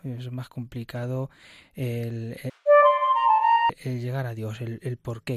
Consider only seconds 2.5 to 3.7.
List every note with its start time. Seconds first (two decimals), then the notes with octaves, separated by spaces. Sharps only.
2.66 D5
2.83 C6
3.01 C6
3.14 A#5
3.28 A5
3.41 A#5